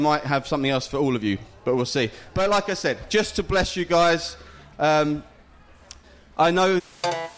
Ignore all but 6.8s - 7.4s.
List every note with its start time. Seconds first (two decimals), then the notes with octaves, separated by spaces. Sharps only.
7.04 F3
7.12 E3